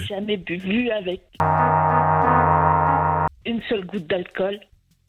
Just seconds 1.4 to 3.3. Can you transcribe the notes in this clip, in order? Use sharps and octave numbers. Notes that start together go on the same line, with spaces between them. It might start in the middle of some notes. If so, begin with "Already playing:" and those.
Already playing: F#2 D#3
B3
B3
F2 D#3 B3
C#4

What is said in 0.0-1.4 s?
jamais bu, avec